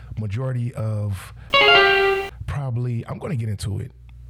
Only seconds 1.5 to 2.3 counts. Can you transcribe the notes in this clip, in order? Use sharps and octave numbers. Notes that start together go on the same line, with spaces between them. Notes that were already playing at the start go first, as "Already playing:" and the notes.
C#5
G#4
F5
G4